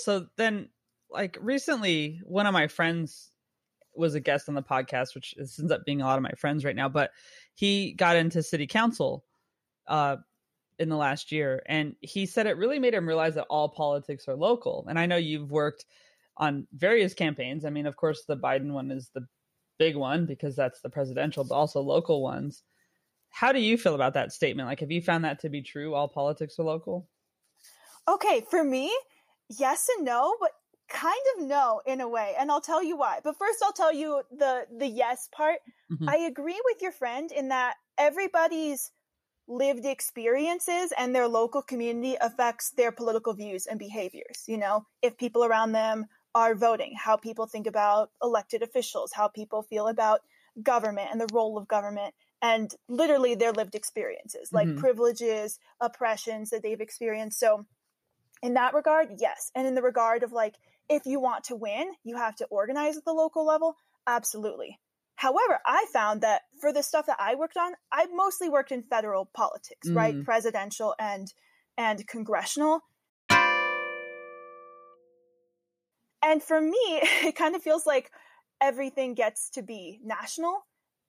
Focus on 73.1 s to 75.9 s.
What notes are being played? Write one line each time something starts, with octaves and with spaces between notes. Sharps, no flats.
F4 B4 C5 D5